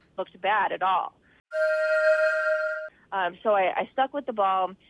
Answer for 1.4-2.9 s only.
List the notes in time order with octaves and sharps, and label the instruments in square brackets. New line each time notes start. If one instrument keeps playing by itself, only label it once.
[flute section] D#5 F6 G6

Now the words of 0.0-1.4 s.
looked bad at all.